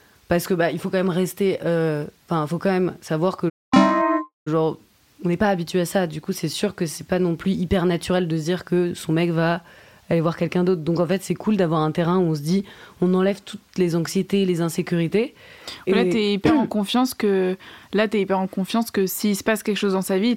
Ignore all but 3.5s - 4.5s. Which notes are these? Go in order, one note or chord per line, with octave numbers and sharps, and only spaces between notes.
G3 C4 D#4 E4 C6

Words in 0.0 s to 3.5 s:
Parce que bah il faut quand même rester, enfin il faut quand même savoir que